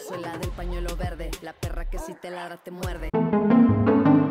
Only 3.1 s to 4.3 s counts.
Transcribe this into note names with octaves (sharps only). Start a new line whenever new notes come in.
E3 A3 B3
G#3
E3 A#3 C4
G#2
A3 B3 C#4
D#3 C4 D4